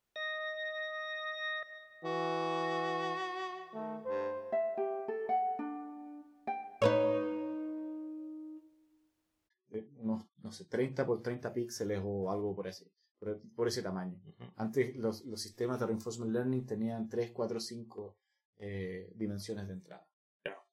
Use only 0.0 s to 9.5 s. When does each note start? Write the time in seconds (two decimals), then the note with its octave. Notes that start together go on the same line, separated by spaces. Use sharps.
0.16 D#5 A#6
2.04 E3 F#4
3.74 D#3 A3
4.06 G2 C5
4.52 E5
4.77 G4
5.08 A4
5.29 F#5
5.59 D4
6.47 G5
6.82 D#4 B4 C#5